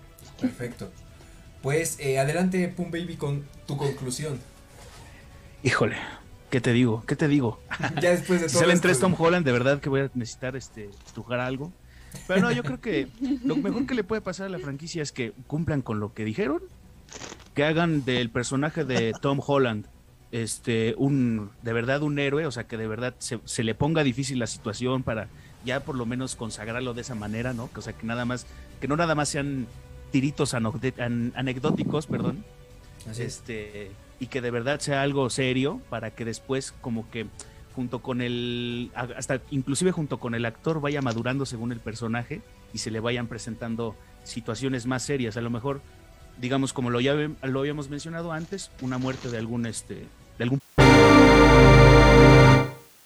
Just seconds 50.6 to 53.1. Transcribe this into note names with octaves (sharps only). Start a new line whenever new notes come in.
G#1 C3 D4 A#4 D6 C7